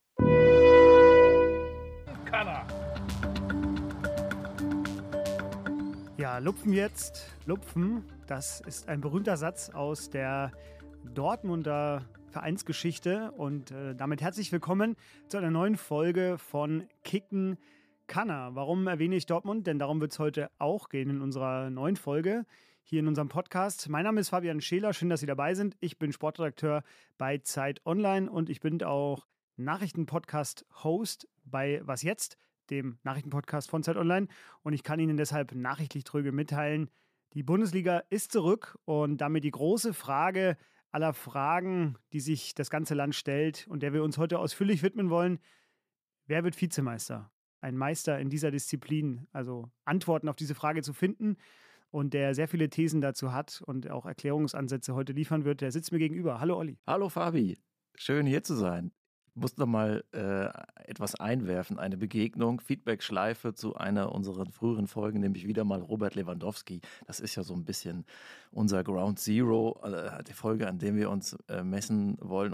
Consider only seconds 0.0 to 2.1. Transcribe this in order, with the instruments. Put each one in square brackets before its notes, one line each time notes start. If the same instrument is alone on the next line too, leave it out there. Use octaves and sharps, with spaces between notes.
[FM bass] D#1 [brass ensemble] A1 B4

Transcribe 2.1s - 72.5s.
kann er. Ja, Lupfen jetzt, Lupfen, das ist ein berühmter Satz aus der Dortmunder Vereinsgeschichte und äh, damit herzlich willkommen zu einer neuen Folge von Kicken Kanner. Warum erwähne ich Dortmund? Denn darum wird es heute auch gehen in unserer neuen Folge hier in unserem Podcast. Mein Name ist Fabian Scheler, schön, dass Sie dabei sind. Ich bin Sportredakteur bei Zeit Online und ich bin auch Nachrichtenpodcast-Host bei Was Jetzt, dem Nachrichtenpodcast von Zeit Online. Und ich kann Ihnen deshalb nachrichtlich tröge mitteilen, die Bundesliga ist zurück und damit die große Frage aller Fragen, die sich das ganze Land stellt und der wir uns heute ausführlich widmen wollen. Wer wird Vizemeister? Ein Meister in dieser Disziplin, also Antworten auf diese Frage zu finden und der sehr viele Thesen dazu hat und auch Erklärungsansätze heute liefern wird, der sitzt mir gegenüber. Hallo Olli. Hallo Fabi, schön hier zu sein muss noch mal äh, etwas einwerfen, eine Begegnung, Feedback-Schleife zu einer unserer früheren Folgen, nämlich wieder mal Robert Lewandowski. Das ist ja so ein bisschen unser Ground Zero, äh, die Folge, an dem wir uns äh, messen wollen.